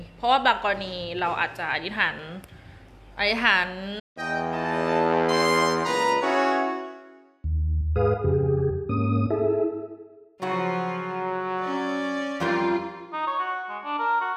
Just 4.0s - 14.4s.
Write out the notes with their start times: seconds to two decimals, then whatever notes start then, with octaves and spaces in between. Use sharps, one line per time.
4.17 E2 D#5 G5
4.51 F4 D#5 A5
5.28 C#4 C6
5.85 C#2 A#2 B4 D#5 A#5
6.21 C#4 E4 F#4 G#4 B4 C#5
7.44 D#2
7.96 G#2 G#4 B4 F5 D#6
8.24 F2 C#3 G4 G#4
8.89 G#2 A#3 C#4 D#6
9.30 E4 G#4 A4 E5
10.42 C#3 F3 F#3 F4 F#4
11.60 C#4 D5
12.40 F2 G3 F4 A#4
13.13 D#4
13.27 C#5
13.39 F#4
13.69 G#3
13.84 D4
13.99 A#4
14.21 F#4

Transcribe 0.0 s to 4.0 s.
เพราะว่าบางกรณีเราอาจจะอธิษฐานอธิษฐาน